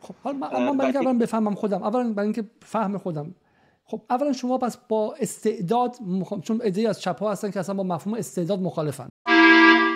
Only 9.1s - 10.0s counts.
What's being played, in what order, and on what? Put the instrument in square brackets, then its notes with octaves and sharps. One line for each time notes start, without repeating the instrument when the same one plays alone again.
[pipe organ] A#3 E4 G4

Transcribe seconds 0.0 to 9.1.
خب حالا من, من بفهمم خودم اولا برای اینکه فهم خودم خب اولا شما پس با استعداد مخ... چون ایده از چپ ها هستن که اصلا با مفهوم استعداد مخالفن.